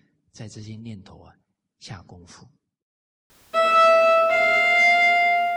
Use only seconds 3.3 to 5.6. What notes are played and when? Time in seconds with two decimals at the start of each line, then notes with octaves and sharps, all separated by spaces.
3.54 E5
4.30 F5